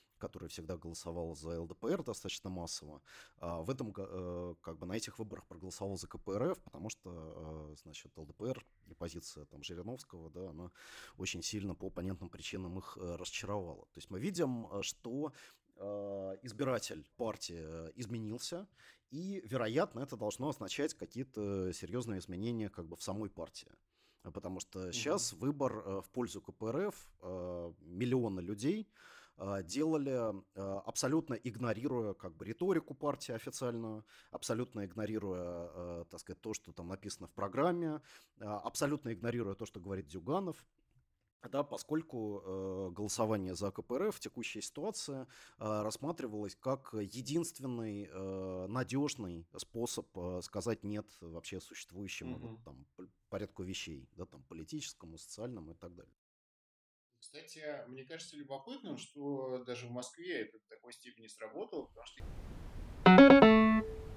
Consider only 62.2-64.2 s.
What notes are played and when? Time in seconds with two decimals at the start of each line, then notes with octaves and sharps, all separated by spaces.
63.06 F#3
63.18 C#4
63.30 C#4
63.42 A3